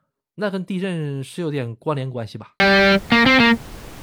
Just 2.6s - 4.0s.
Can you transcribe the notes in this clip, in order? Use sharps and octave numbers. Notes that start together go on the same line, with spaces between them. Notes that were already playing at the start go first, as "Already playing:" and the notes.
Already playing: G3
A#3
C4
A#3